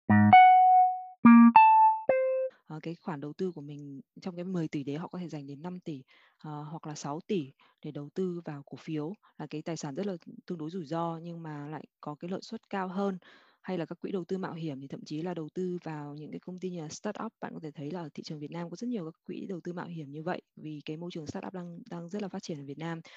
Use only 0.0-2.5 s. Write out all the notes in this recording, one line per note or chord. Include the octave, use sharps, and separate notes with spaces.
G#2
F#5
A#3
A5
C5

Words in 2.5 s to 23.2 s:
uh, cái khoản đầu tư của mình trong cái 10 tỷ đấy họ có thể dành đến 5 tỷ uh, hoặc là 6 tỷ để đầu tư vào cổ phiếu là cái tài sản rất là tương đối rủi ro nhưng mà lại có cái lợi suất cao hơn. Hay là các quỹ đầu tư mạo hiểm thì thậm chí là đầu tư vào những cái công ty như là startup bạn có thể thấy là ở thị trường Việt Nam có rất nhiều các quỹ đầu tư mạo hiểm như vậy vì cái môi trường startup đang đang rất là phát triển ở Việt Nam.